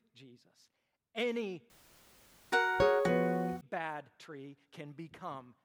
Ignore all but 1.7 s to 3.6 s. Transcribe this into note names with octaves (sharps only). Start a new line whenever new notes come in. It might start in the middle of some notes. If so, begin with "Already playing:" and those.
F#4 A#4 F#5
G#4 C#5
F3 B3 F#4 B4